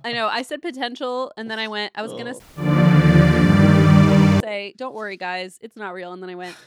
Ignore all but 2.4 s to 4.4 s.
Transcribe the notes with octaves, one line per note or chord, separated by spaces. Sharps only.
D#2 D3 F3 D5
D5
G2 D#3 G3 D5
D5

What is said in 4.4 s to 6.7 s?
say, "Don't worry, guys, it's not real." And then I went.